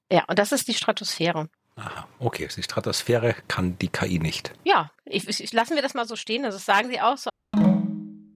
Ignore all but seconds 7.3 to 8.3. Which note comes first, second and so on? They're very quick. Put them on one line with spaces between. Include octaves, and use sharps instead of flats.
G#3 D#4 E3 F#3